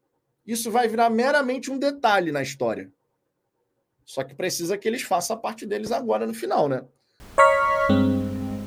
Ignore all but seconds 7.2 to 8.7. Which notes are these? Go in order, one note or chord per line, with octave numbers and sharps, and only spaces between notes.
C#5 D#5 A#5 C#6 F6 B6
G2 G#3 C4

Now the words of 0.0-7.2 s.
isso vai virar meramente um detalhe na história. Só que precisa que eles façam a parte deles agora no final, né?